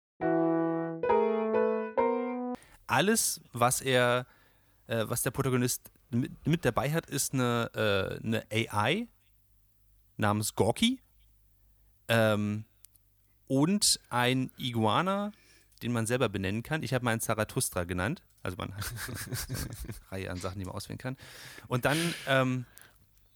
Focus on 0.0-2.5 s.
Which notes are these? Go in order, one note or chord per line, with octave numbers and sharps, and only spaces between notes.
E3 E4 F#4
B4
A3 G#4 A#4
A4 B4
B3 A#4 C5